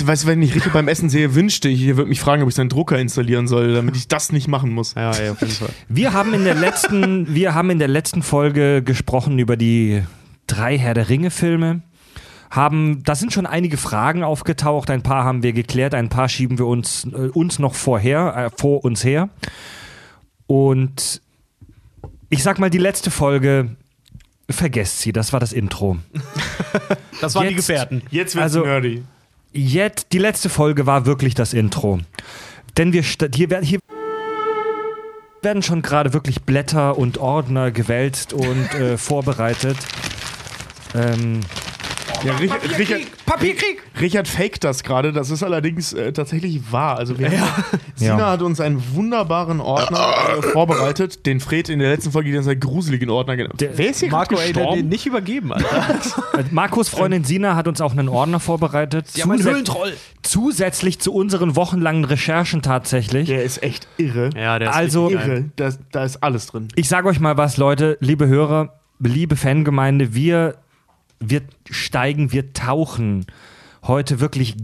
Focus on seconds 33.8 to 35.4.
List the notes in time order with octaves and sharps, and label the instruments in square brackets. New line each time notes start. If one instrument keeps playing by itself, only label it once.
[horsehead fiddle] A4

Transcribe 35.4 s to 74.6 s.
werden schon gerade wirklich Blätter und Ordner gewälzt und äh, vorbereitet. Ähm, Ja, Rich- Richard, Papierkrieg! Richard faked das gerade, das ist allerdings äh, tatsächlich wahr. Also wir haben, Sina Ja. hat uns einen wunderbaren Ordner äh, vorbereitet, den Fred in der letzten Folge ganze Zeit gruseligen Ordner genannt. Der- Wer ist hier Marco, gestorben? den nicht übergeben, Alter. Äh, Markus Freundin Sina hat uns auch einen Ordner vorbereitet. Die haben einen Höhlentroll. Zusätzlich zu unseren wochenlangen Recherchen tatsächlich. Der ist echt irre. Ja, der ist Also- irre. Da, da ist alles drin. Ich sage euch mal was, Leute, liebe Hörer, liebe Fangemeinde, wir, wir steigen, wir tauchen heute wirklich